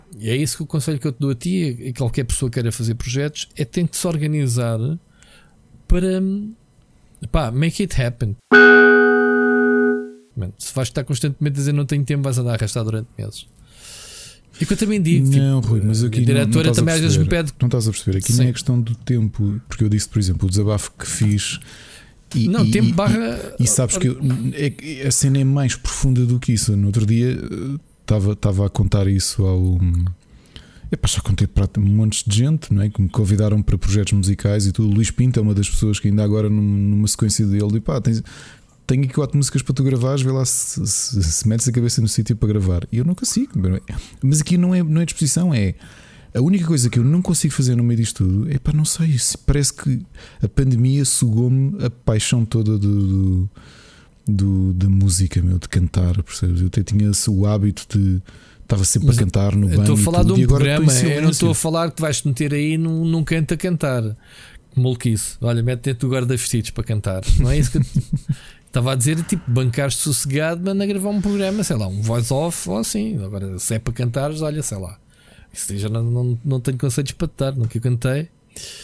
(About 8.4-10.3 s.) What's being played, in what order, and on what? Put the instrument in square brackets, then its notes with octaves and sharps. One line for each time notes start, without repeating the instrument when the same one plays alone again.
[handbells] B3 G#4 F#6 G6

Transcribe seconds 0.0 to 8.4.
E é isso que o conselho que eu te dou a ti e qualquer pessoa que queira fazer projetos é tem que se organizar para pá, make it happen.